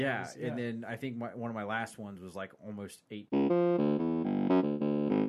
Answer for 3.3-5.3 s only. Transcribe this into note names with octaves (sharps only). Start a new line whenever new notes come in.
C#2
F3
D2
E2
G1
F#2
D2
D2
G#1